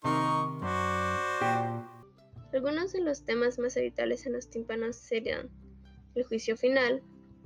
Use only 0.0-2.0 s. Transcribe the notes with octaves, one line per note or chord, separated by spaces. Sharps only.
C3 D#3 D#4 A#4 C#6
F#2 F#4 C5 D5
A#2 G4 G5